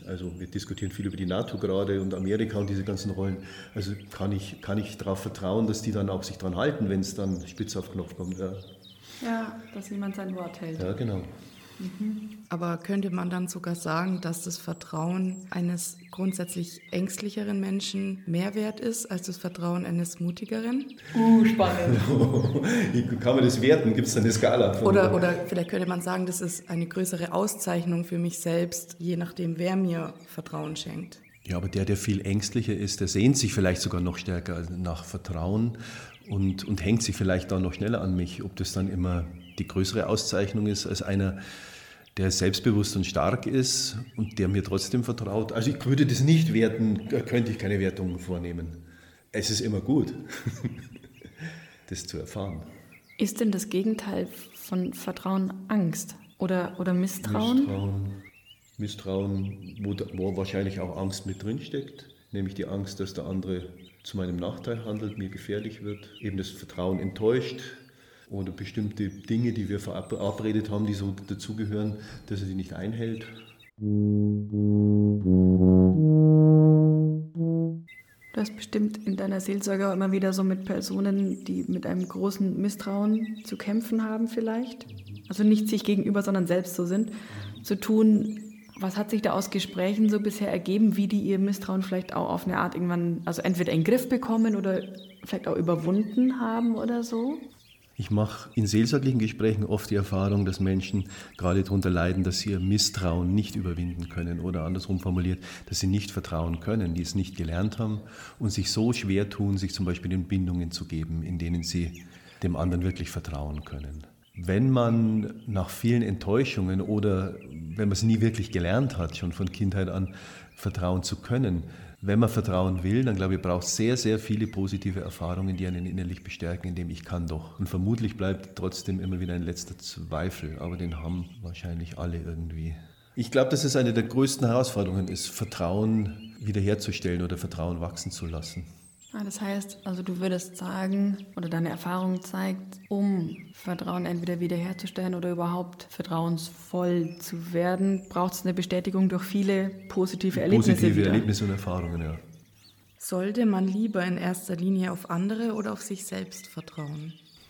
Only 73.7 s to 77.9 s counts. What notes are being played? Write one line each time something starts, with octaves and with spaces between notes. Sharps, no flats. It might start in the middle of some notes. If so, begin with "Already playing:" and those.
G#2
G#2
F#2
F#2
D#3
E3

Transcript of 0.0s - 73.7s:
Also wir diskutieren viel über die NATO gerade und Amerika und diese ganzen Rollen. Also kann ich, kann ich darauf vertrauen, dass die dann auch sich dran halten, wenn es dann spitz auf Knopf kommt. Ja. Ja, dass niemand sein Wort hält. Ja, genau. Aber könnte man dann sogar sagen, dass das Vertrauen eines grundsätzlich ängstlicheren Menschen mehr wert ist als das Vertrauen eines mutigeren? Uh, spannend. Wie kann man das werten? Gibt es eine Skala? oder, oder vielleicht könnte man sagen, das ist eine größere Auszeichnung für mich selbst, je nachdem, wer mir Vertrauen schenkt. Ja, aber der, der viel ängstlicher ist, der sehnt sich vielleicht sogar noch stärker nach Vertrauen und, und hängt sich vielleicht auch noch schneller an mich. Ob das dann immer die größere Auszeichnung ist als einer, der selbstbewusst und stark ist und der mir trotzdem vertraut. Also ich würde das nicht werten, könnte ich keine Wertung vornehmen. Es ist immer gut, das zu erfahren. Ist denn das Gegenteil von Vertrauen Angst oder, oder Misstrauen? Misstrauen, Misstrauen wo, wo wahrscheinlich auch Angst mit drinsteckt, nämlich die Angst, dass der andere zu meinem Nachteil handelt, mir gefährlich wird, eben das Vertrauen enttäuscht, oder bestimmte Dinge, die wir verabredet haben, die so dazugehören, dass er die nicht einhält.